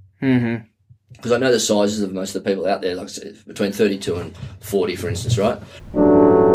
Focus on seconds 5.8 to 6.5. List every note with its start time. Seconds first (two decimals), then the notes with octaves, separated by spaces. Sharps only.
5.94 A1 G2 F#3 A3 D4